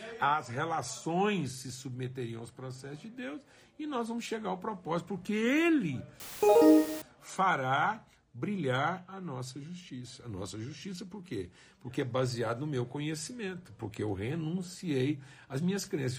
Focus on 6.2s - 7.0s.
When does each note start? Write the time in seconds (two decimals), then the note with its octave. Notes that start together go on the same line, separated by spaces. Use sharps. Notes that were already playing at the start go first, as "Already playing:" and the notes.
6.43 G#4
6.49 D#5
6.55 A#4
6.62 D#4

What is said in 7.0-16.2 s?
fará brilhar a nossa justiça. A nossa justiça por quê? Porque é baseado no meu conhecimento, porque eu renunciei às minhas crenças.